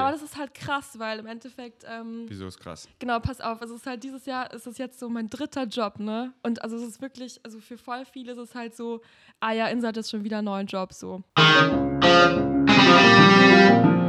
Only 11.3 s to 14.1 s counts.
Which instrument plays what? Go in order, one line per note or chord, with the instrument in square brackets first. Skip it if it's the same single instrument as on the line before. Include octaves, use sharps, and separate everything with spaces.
[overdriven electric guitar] D#3 [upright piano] G#3
[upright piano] C#4
C#2
C#3
[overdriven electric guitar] F3 [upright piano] G#3
[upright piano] C#4
C#2
C#3
[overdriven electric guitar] G#3 [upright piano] C4
[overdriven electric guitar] G3
[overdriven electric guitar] F3 [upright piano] F4
[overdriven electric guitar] G3
[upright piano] A#2
F3
C4
F4
A#2
F3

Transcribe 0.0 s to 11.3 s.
aber das ist halt krass, weil im Endeffekt, ähm, Wieso ist krass? genau, pass auf, also es ist halt dieses Jahr, ist es jetzt so mein dritter Job, ne? Und also es ist wirklich, also für voll viele ist es halt so, ah ja, Insert ist schon wieder einen neuen Job, so.